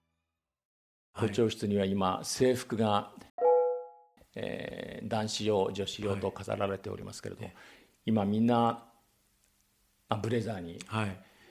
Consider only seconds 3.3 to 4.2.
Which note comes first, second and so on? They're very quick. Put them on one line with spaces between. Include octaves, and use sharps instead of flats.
F5 B4 G#5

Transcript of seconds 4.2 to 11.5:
えー、男子用女子用と飾られておりますけれど、はい、今みんなあブレザーに、はい、